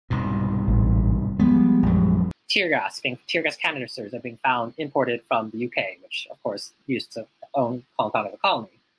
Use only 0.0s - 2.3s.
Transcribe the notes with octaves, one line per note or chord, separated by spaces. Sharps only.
C2 G#2 B2
A1
F3 G3 G#3 B3
A#1 F#2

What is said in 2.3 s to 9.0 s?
tear gas being tear gas canisters are being found imported from the UK, which of course used to own Hong Kong as a colony.